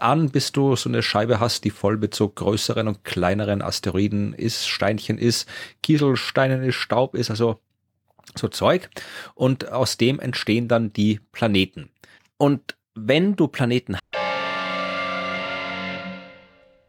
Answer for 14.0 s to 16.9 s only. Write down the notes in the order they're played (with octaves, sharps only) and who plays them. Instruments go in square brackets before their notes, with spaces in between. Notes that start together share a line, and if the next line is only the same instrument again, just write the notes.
[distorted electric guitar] F#2 A4 [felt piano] C5 D5 G#5 [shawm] F5 [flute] D6